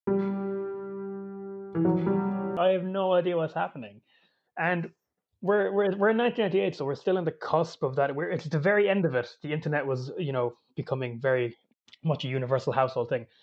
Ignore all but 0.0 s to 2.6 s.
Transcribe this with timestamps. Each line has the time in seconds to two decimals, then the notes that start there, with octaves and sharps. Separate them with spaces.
0.07 G3
1.75 E3
1.85 F#3
2.06 G3